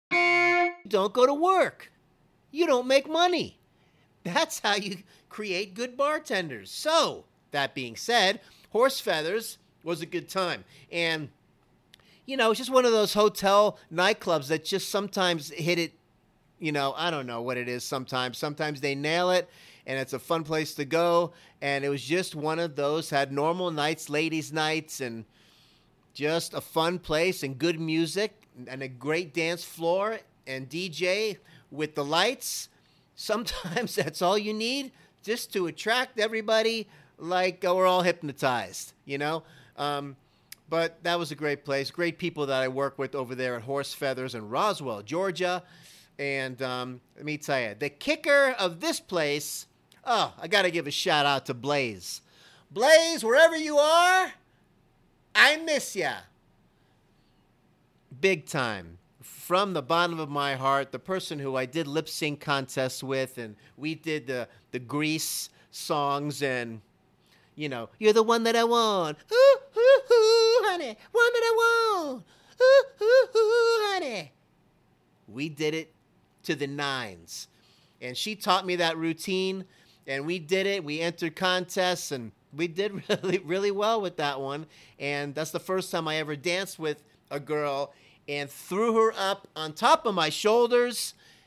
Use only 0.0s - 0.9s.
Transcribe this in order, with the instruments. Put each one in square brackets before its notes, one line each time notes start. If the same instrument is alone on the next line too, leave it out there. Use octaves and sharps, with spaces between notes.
[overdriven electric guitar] F4 [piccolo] C#7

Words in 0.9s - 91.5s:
don't go to work. You don't make money. That's how you create good bartenders. So, that being said, Horse Feathers was a good time. And, you know, it's just one of those hotel nightclubs that just sometimes hit it, you know, I don't know what it is sometimes. Sometimes they nail it and it's a fun place to go. And it was just one of those, had normal nights, ladies' nights, and just a fun place and good music and a great dance floor and DJ with the lights. Sometimes that's all you need just to attract everybody like uh, we're all hypnotized, you know? Um, but that was a great place. Great people that I work with over there at Horse Feathers in Roswell, Georgia. And um, let me tell you, the kicker of this place, oh, I got to give a shout out to Blaze. Blaze, wherever you are, I miss ya. Big time. From the bottom of my heart, the person who I did lip sync contests with, and we did the, the Grease songs and you know, you're the one that I want. Ooh, ooh, ooh, honey, one that I want. Ooh, ooh, ooh, honey. We did it to the nines. And she taught me that routine, and we did it. We entered contests, and we did really, really well with that one. And that's the first time I ever danced with a girl and threw her up on top of my shoulders